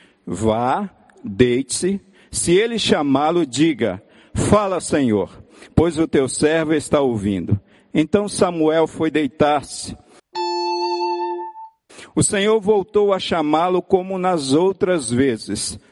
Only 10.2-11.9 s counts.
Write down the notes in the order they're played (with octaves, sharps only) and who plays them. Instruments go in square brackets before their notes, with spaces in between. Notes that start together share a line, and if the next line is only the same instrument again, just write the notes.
[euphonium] F4 [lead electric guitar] A5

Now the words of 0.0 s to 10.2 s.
vá, deite-se, Se ele chamá-lo, diga: Fala, Senhor, pois o teu servo está ouvindo. Então Samuel foi deitar-se.